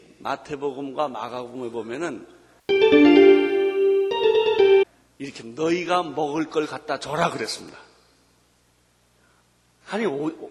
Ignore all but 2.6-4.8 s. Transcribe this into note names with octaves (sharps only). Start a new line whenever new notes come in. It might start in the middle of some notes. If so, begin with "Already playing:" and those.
G4
A4
D4
F4
G4
A#4
A4
A#4
A4
G4